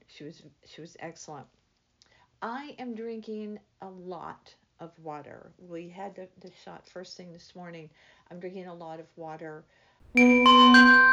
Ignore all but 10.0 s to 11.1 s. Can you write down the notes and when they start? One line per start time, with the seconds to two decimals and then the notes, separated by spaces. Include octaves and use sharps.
10.17 B3 D7
10.46 C6
10.74 G6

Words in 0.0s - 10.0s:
She was she was excellent. I am drinking a lot of water. We had the, the shot first thing this morning. I'm drinking a lot of water